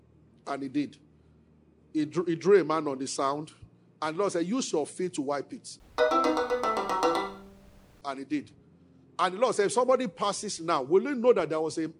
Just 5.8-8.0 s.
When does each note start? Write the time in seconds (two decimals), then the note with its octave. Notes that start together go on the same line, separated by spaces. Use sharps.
5.98 B4 D#5
6.11 C4 E4
6.24 B3 D#4
6.37 B3
6.50 B3
6.63 A3
6.77 G3
6.89 F#3
7.03 E3
7.15 G3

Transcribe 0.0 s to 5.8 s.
And he did. He drew, he drew a man on the sound. And the Lord said, Use your feet to wipe it.